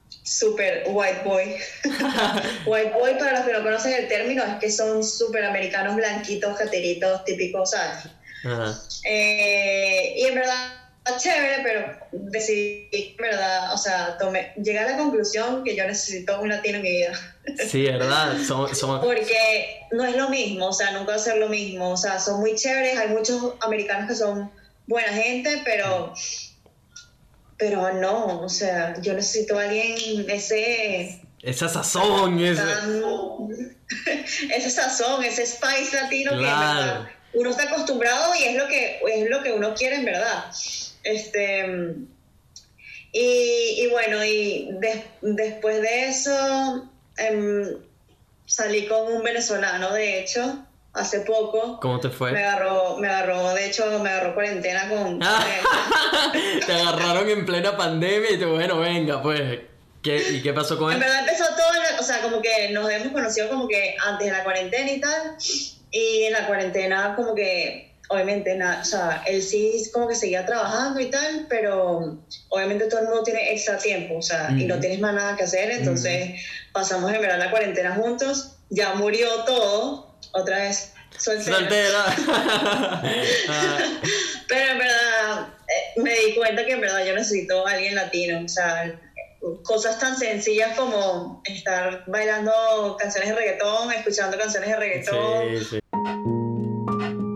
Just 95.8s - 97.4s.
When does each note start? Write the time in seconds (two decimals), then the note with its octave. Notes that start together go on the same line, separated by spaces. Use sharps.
95.93 G#3 A#5
96.25 A#2
96.56 G#3
96.88 G#3 D6
97.19 G#3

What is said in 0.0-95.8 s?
Super white boy. white boy, para los que no conocen el término, es que son super americanos blanquitos, jateritos, típicos, ¿sabes? Ajá. Eh, y en verdad, chévere, pero decidí, en verdad, o sea, tomé, llegué a la conclusión que yo necesito un latino en mi vida. Sí, ¿verdad? Son, son- Porque no es lo mismo, o sea, nunca va a ser lo mismo. O sea, son muy chéveres, hay muchos americanos que son buena gente, pero. Pero no, o sea, yo necesito a alguien ese. esa sazón, ese... tan- ese sazón, ese spice latino que Claro. uno está acostumbrado y es lo que, es lo que uno quiere en verdad. Este. Y, y bueno, y des- después de eso em, salí con un venezolano, de hecho, hace poco. ¿Cómo te Me fue? agarró, me agarró, de hecho, me agarró cuarentena con... te agarraron en plena pandemia y te bueno, venga, pues. ¿Qué, ¿Y qué pasó con En él? verdad empezó todo, en la- o sea, como que nos hemos conocido como que antes de la cuarentena y tal, y en la cuarentena como que, obviamente, nada, o sea, él sí como que seguía trabajando y tal, pero obviamente todo el mundo tiene extra tiempo, o sea, y no tienes más nada que hacer, entonces pasamos en verdad la cuarentena juntos, ya murió todo, otra vez, soltera. Soltera. Pero en verdad eh, me di cuenta que en verdad yo necesito a alguien latino, o sea, cosas tan sencillas como estar bailando canciones de reggaetón, escuchando canciones de reggaetón Sí, sí.